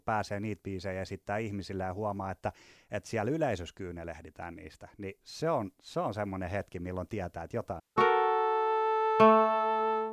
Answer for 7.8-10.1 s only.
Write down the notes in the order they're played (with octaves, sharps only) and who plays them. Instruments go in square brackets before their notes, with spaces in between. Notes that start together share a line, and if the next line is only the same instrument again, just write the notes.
[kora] F#4 A#4 [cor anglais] A4
[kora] A3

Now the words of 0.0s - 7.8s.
pääsee niitä biisejä esittää ihmisille ja huomaa, että, että siellä yleisössä kyynelehditään niistä, niin se on, se on semmoinen hetki, milloin tietää, että jotain